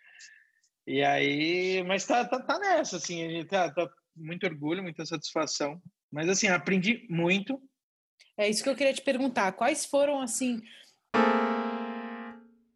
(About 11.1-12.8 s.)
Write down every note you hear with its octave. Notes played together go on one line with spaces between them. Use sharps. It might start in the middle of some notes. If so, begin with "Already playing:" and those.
A3 A#3 C4 G#4 A4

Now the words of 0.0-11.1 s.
E aí, mas tá, tá, tá nessa, assim, a gente tá, tá muito orgulho, muita satisfação. Mas assim, aprendi muito. É isso que eu queria te perguntar. Quais foram, assim,